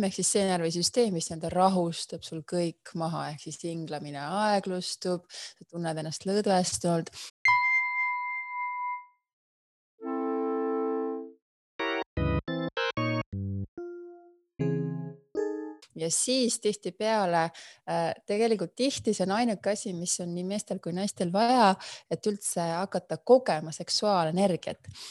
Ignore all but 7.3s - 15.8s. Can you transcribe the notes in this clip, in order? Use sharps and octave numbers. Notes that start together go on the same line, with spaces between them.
B5 C7
C4 E4 A4
E4 G4 A#4 C#5 F#5 A#5
D2 G2 C#3 E3 B4 D#5
E3 C4 A6
A#4 C5 G#5 E6 F#6 G6
A#2 D#4 C#5 C#6
G2
F4
C#3 E3 C4 G#4
D#4 G#4 A4